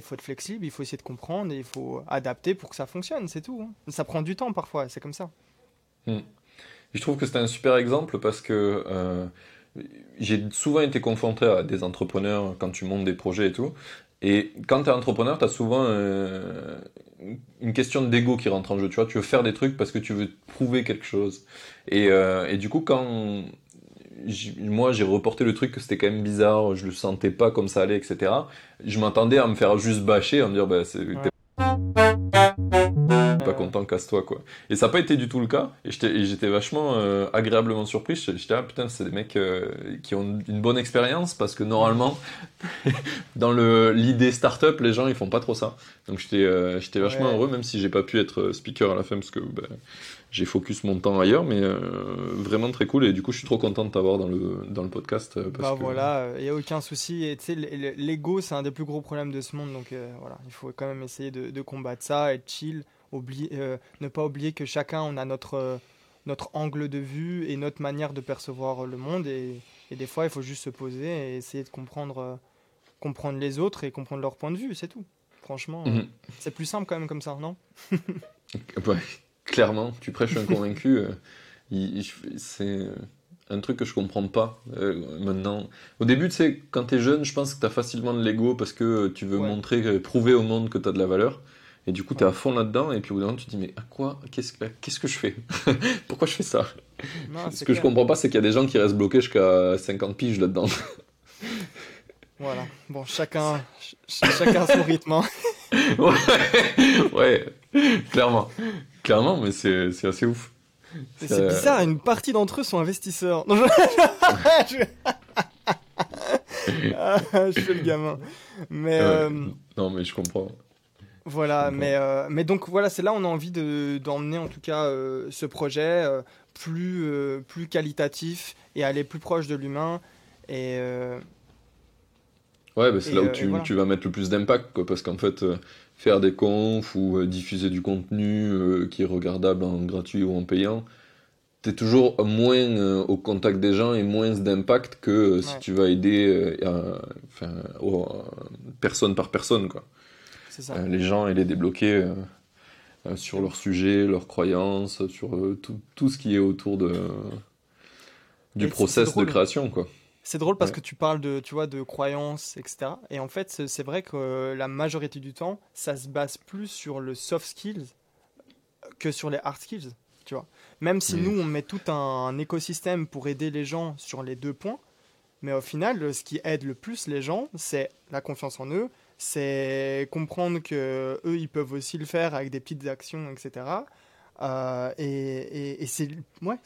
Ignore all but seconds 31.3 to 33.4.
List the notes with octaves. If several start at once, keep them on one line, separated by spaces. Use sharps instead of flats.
F#2 C4
F#2 A3
A2 G3
F#2
E2 F#3
F#2
D3
B2 E3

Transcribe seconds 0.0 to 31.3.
faut être flexible, il faut essayer de comprendre, et il faut adapter pour que ça fonctionne, c'est tout. hein. Ça prend du temps parfois, c'est comme ça. Je trouve que c'était un super exemple parce que euh, j'ai souvent été confronté à des entrepreneurs quand tu montes des projets et tout. Et quand tu es entrepreneur, tu as souvent euh, une question d'ego qui rentre en jeu. Tu vois, tu veux faire des trucs parce que tu veux prouver quelque chose. Et, euh, et du coup, quand moi j'ai reporté le truc que c'était quand même bizarre, je le sentais pas comme ça allait, etc. Je m'attendais à me faire juste bâcher, à me dire bah t'es